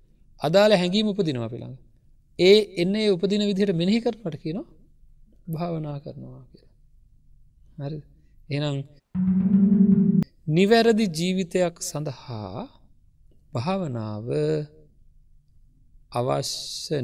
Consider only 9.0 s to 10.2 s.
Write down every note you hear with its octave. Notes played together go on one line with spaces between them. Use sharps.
F#3
G3
A3
G3
F#3
E3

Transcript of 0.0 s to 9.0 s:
අදාළ හැඟීම උපදිනවා අපිළඟ ඒ එන්නේ උපදින විදිහට මෙනෙහි කරනට කියනවා භාවනා කරනවා කියලා. හරි. එනම්